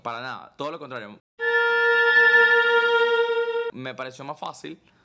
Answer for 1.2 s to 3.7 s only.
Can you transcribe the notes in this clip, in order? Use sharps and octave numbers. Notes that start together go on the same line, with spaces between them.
A#4 A5